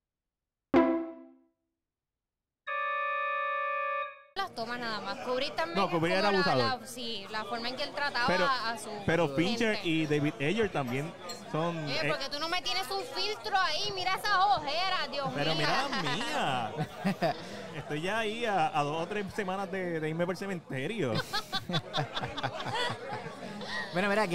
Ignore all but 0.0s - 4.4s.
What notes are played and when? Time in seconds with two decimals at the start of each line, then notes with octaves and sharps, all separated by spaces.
0.74 C4 E4
2.67 C#5 D5 D#6